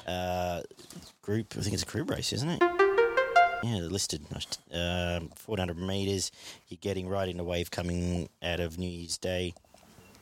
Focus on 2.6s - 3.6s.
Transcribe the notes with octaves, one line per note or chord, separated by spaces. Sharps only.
F4
G4
A#4
C5
F5